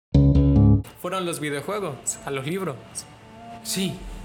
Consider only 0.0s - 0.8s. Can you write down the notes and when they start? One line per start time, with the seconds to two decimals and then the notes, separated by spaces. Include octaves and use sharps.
0.14 C#2
0.35 C#2
0.56 G#2